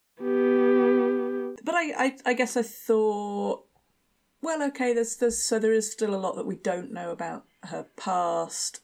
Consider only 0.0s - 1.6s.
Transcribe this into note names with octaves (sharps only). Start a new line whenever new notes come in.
B3 G4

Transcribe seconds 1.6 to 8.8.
but I, I, I guess I thought, well, okay, there's, there's, so there is still a lot that we don't know about her past,